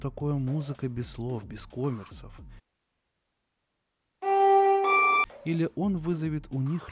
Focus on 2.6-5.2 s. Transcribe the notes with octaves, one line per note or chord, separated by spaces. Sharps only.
G4
D6